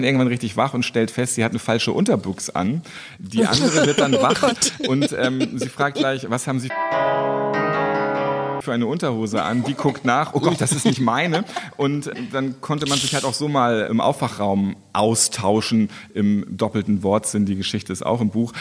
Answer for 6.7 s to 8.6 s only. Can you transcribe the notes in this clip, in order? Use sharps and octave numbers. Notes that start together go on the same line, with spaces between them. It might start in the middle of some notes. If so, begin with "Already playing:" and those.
Already playing: G3 E4 G4
C#3 E3 G#3
D#3 D#4
C#3 C#4
B3
C#3 G3